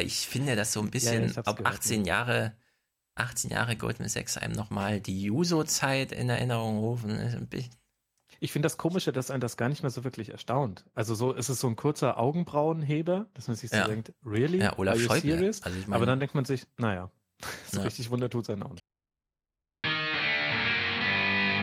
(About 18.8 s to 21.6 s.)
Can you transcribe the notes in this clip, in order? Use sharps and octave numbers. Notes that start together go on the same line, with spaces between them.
D#3
D3 A3
A#2 D3
A#3 F#4
G2 B3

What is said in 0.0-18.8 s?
ich finde das so ein bisschen, ja, ob gehört, 18 Jahre, 18 Jahre Goldman Sachs einem nochmal die Juso-Zeit in Erinnerung rufen, Ich finde das Komische, dass einen das gar nicht mehr so wirklich erstaunt. Also so ist es so ein kurzer Augenbrauenheber, dass man sich so Ja. denkt, really? Ja, Olaf Are you Schäuble. serious? Also ich meine- Aber dann denkt man sich, naja, so Ja. richtig Wunder tut sein auch nicht.